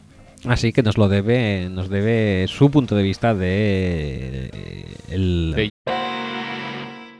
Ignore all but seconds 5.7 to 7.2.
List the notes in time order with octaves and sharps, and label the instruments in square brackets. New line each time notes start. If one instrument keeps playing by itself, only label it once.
[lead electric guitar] C#2 F#4 [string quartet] A#3 [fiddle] E4 [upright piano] C5 F#5